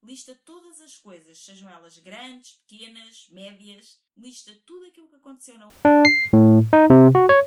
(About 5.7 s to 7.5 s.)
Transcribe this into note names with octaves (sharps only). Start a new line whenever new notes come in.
D4
C7
A2
D#4
C3
F#4
C#5